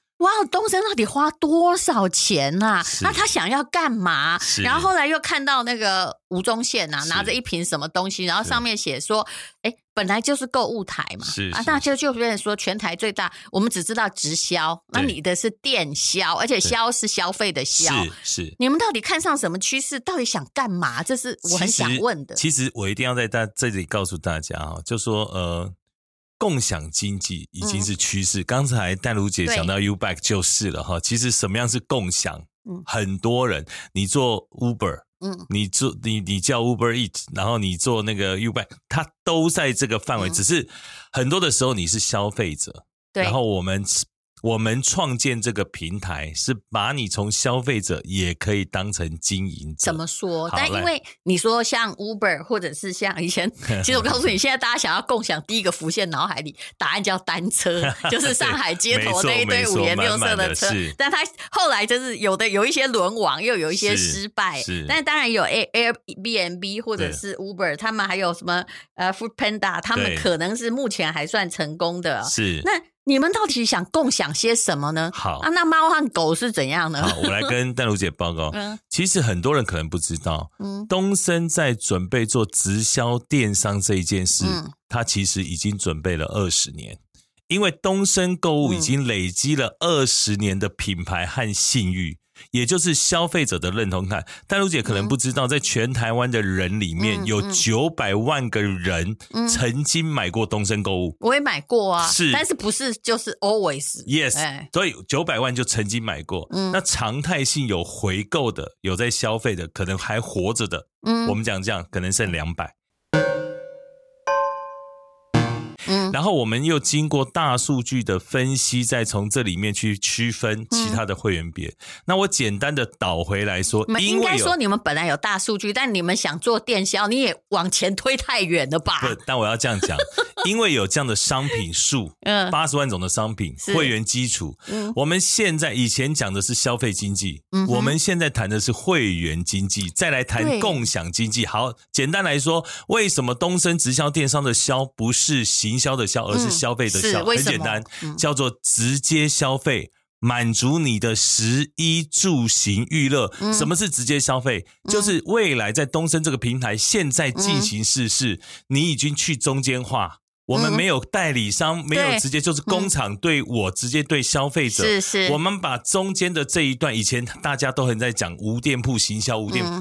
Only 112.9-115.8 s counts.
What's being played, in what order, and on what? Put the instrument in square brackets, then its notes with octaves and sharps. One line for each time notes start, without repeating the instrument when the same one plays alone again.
[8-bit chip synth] D#3 [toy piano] C5 C#5
[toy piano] C#5 A5 C6
[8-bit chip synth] A#2 D#3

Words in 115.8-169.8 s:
嗯，然后我们又经过大数据的分析，再从这里面去区分其他的会员别。那我简单的倒回来说，应该说你们本来有大数据，但你们想做电销，你也往前推太远了吧？不，但我要这样讲，因为有这样的商品数，嗯，八十万种的商品会员基础。嗯，我们现在以前讲的是消费经济，嗯，我们现在谈的是会员经济，再来谈共享经济。好，简单来说，为什么东升直销电商的销不是？行销的销，而是消费的销，很简单，叫做直接消费，满足你的食衣住行娱乐。什么是直接消费？就是未来在东升这个平台现在进行式是，你已经去中间化，我们没有代理商，没有直接就是工厂对我直接对消费者，是是，我们把中间的这一段，以前大家都很在讲无店铺行销无店，